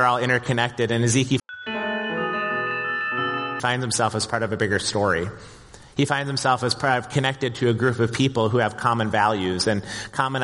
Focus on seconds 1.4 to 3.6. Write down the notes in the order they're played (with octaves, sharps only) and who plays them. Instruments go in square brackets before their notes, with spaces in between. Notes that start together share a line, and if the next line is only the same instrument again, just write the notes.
[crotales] F#6
[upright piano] A3 [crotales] A6 D#7 F#7
[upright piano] G#3
[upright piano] A3 [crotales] F#6
[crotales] A6 D#7 F#7
[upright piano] E3
[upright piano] F#3 [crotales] D#6
[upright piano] G#3 [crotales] A6 E7
[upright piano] B2 [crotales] D#6
[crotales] A6 E7
E6
A6 E7
[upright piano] B2
[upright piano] C#3 [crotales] E6
[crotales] A6 E7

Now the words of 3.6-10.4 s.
finds himself as part of a bigger story. He finds himself as connected to a group of people who have common values and common